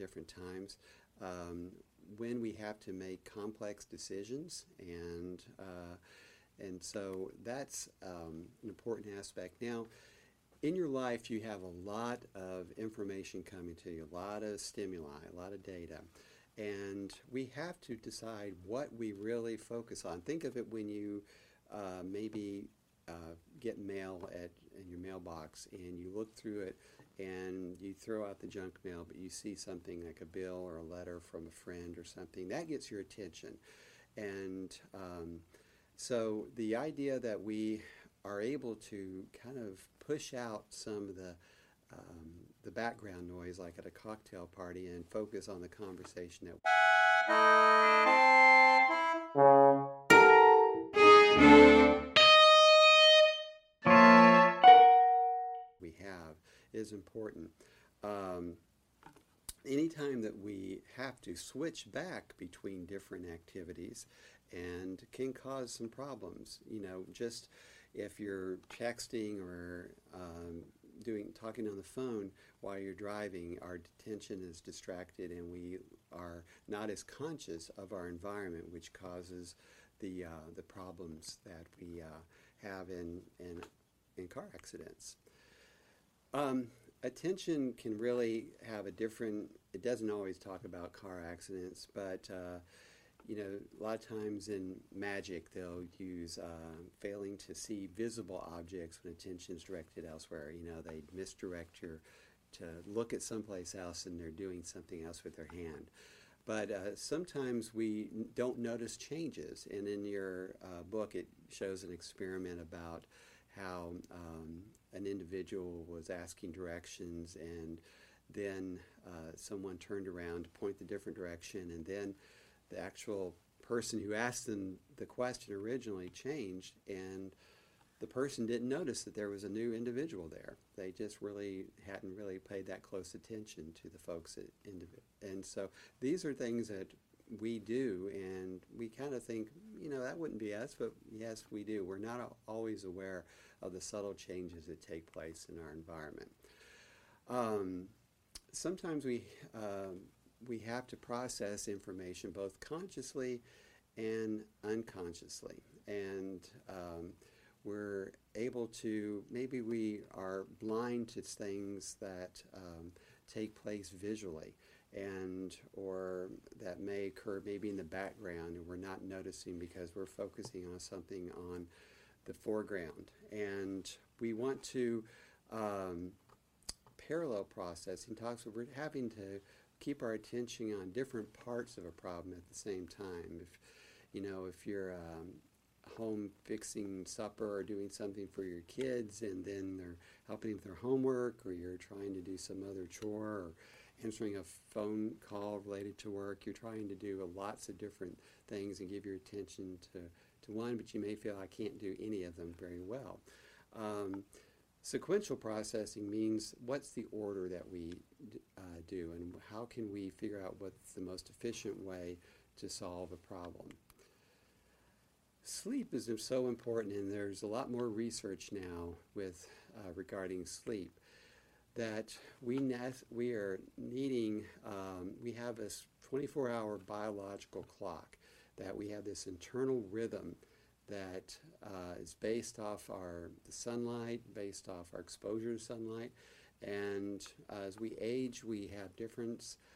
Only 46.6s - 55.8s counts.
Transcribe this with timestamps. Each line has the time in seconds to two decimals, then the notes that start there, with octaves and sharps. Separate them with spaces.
46.65 E5 F#5 G#5
47.29 A3 D#4 E4 D#5
47.81 D4
48.06 C4 A5 C6
48.89 E4
49.37 C#3
50.10 E4 G4 A4 A#4 F#5 A5 A#5
50.96 D#4 G#4
51.35 D2 C4 D4 A4
52.17 D#5
53.87 F3 A#3 F4 C#5 E5 A5
54.64 A#4 F#5